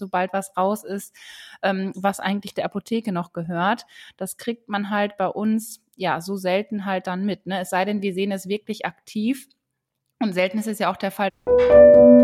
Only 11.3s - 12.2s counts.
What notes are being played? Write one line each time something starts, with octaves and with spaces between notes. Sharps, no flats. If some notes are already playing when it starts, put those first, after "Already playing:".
B4
D5
B3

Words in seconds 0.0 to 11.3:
sobald was raus ist, ähm, was eigentlich der Apotheke noch gehört. Das kriegt man halt bei uns ja so selten halt dann mit. Ne? Es sei denn, wir sehen es wirklich aktiv. Und selten ist es ja auch der Fall,